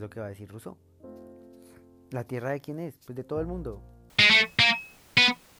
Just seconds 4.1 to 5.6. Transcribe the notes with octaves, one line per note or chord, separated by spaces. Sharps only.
G#3
A3
A#3
B3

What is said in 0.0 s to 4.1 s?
lo que va a decir Rousseau. ¿La tierra de quién es? Pues de todo el mundo